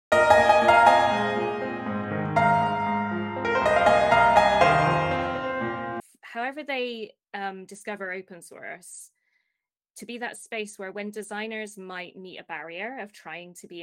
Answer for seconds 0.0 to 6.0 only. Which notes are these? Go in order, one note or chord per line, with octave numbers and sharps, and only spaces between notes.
A#2 A#4 D#5
D#5 G#5
A#3
D#5 G#5
A#2
F5 A#5
C4 D#5 G#5
G#3
A#2
C4
G#2
D#3
G#2 F5 A#5
G#2
G#2
F3
C4
A#4
C5
C2 D#5
F5
A#3 D#5 G#5
C2 F5 A#5
C2 D#5 G#5
D#3 C5 F5
F2
C4
C4
A#2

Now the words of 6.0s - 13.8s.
however they um, discover open source, to be that space where when designers might meet a barrier of trying to be